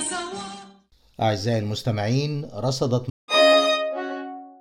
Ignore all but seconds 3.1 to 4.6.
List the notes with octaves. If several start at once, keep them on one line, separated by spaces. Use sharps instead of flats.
C#4 F4 G#4 D#5 D#6
C#4 F#4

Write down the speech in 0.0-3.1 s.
سوا. أعزائي المستمعين رصدت